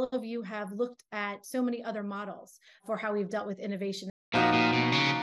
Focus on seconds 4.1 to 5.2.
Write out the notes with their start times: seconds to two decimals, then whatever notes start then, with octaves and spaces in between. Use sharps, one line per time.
4.34 A#2 F3 A#3 D#4 F#4
4.53 A#2
4.73 B2
4.92 C#3